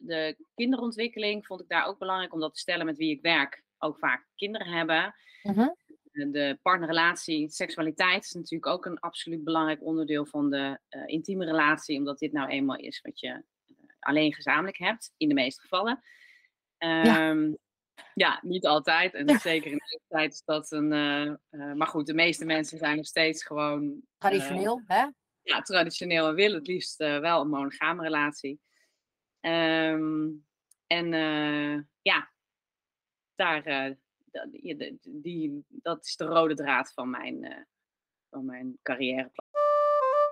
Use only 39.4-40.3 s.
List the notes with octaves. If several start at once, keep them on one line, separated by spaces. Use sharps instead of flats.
D5
C5
D5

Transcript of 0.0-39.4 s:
De kinderontwikkeling vond ik daar ook belangrijk om dat te stellen met wie ik werk. Ook vaak kinderen hebben. -huh. De partnerrelatie, seksualiteit is natuurlijk ook een absoluut belangrijk onderdeel van de uh, intieme relatie. Omdat dit nou eenmaal is wat je alleen gezamenlijk hebt, in de meeste gevallen. Ja. Um, ja, niet altijd. En zeker in deze tijd is dat een. Uh, maar goed, de meeste mensen zijn nog steeds gewoon. Traditioneel, uh, hè? Ja, traditioneel en willen het liefst wel een monogame relatie. Um, en ja, daar, die, die, dat is de rode draad van mijn, van mijn.